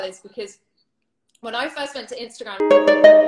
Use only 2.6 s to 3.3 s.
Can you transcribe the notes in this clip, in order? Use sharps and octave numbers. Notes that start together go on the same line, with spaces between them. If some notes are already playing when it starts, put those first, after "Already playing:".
Already playing: D#4 G#4
C#5
D5
D#5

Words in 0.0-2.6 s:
is because when I first went to Instagram